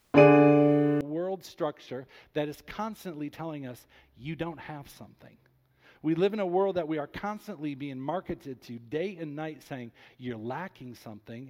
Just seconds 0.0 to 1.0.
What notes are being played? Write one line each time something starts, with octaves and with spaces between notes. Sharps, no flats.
D3 G#4 D5 D#7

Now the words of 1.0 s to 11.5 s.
world structure that is constantly telling us, you don't have something. We live in a world that we are constantly being marketed to day and night saying, you're lacking something.